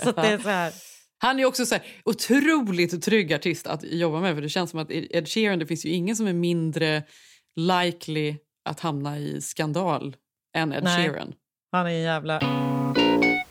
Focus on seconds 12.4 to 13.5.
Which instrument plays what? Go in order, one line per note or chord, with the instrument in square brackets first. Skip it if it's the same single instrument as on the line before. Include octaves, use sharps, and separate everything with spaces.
[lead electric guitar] C#3 B3
[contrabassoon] A#1 [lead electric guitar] B4 A#5
[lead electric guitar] F#5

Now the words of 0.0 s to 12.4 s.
Så det är så här, Han är också så här, otroligt trygg artist att jobba med. För Det känns som att Ed Sheeran, det finns ju ingen som är mindre likely att hamna i skandal än Ed Nej. Sheeran. Han är en jävla...